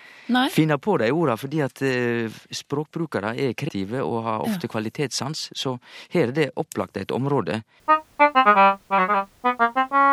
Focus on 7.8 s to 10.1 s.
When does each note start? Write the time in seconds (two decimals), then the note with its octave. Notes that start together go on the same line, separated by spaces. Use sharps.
7.89 D#4
8.20 D4
8.36 C4
8.46 G#3
8.56 G3
8.91 G3
8.98 F#3
9.09 G#3
9.14 G3
9.45 B3
9.60 A#3
9.77 C4
9.93 C#4